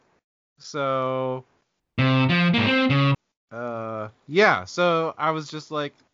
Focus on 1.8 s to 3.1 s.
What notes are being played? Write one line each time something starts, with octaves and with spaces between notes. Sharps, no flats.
C3
F3
G#2 A#3
C4
C#3